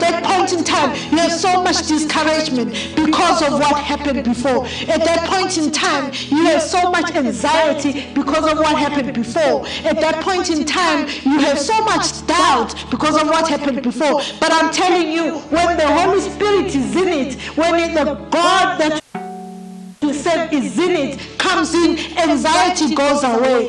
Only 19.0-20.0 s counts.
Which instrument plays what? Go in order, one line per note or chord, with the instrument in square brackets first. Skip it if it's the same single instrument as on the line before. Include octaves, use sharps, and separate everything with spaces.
[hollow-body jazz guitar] F#3 A3 G4 F#5